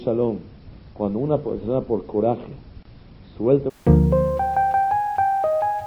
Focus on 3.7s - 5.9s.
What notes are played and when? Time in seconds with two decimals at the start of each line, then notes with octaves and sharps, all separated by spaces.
3.87 D2 D3 F3 A#3 A#4
4.12 C5
4.39 G5
4.57 G5
4.74 G5
4.91 G#5
5.18 G5
5.44 D#5
5.62 G#5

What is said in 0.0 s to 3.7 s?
Shalom, cuando una persona por coraje suelta